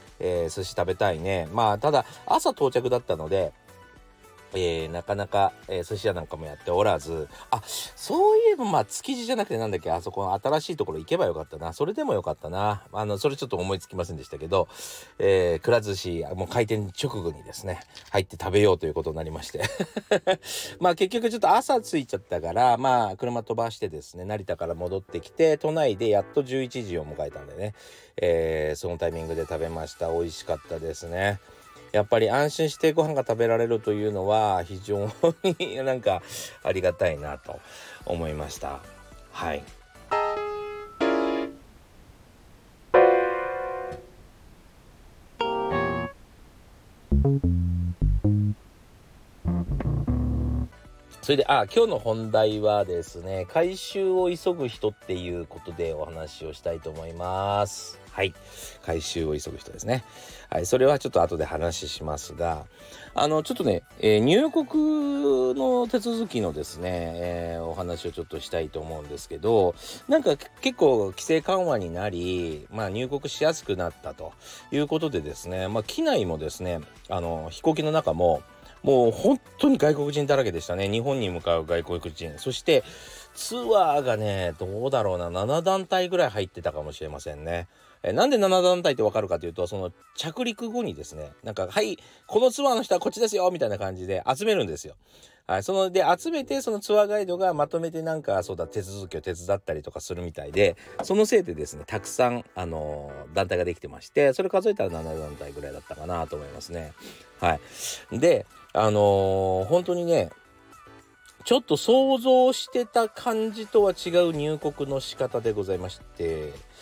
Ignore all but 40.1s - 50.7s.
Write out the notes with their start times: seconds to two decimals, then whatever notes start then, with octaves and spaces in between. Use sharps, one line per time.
40.11 G#4 D#5 G5 A5 A#5 E6
40.37 G#4
41.00 C#4 E4 F4 G#4 A#4 D5
42.94 F4 F#4 B4 C5 D5
45.41 C2 A#3 G4 A#4
45.71 E2 A#2 C#5
47.12 C#2
47.25 C#3
47.44 F2
48.02 G1
48.24 G#2
49.45 E2 F3
49.66 D1 G1 C#3
49.84 B1 A#2 D3
50.07 C#2 A2 B3